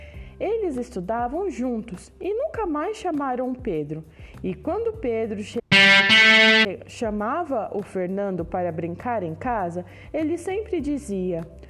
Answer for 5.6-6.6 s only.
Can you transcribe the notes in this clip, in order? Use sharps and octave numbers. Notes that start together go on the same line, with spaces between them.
G3
A3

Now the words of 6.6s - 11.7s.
chamava o Fernando para brincar em casa, ele sempre dizia: